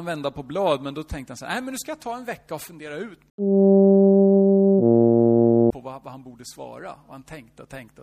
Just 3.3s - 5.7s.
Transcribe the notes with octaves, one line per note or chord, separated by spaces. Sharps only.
G3
A#2